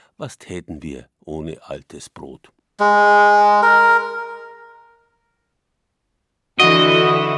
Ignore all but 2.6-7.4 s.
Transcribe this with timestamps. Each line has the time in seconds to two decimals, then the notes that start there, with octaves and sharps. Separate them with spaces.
2.80 G#3
3.62 A#4
6.60 D3 E3 E4 F#4 D#5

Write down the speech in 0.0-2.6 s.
was täten wir ohne altes Brot?